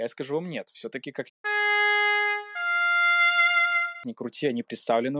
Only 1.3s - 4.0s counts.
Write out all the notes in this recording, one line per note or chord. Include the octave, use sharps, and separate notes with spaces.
G#4
F5